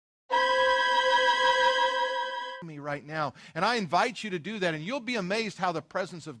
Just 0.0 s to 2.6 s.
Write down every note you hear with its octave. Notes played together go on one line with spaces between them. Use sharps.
C5 B5 G6 G#6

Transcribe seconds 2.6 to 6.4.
me right now. And I invite you to do that, and you'll be amazed how the presence of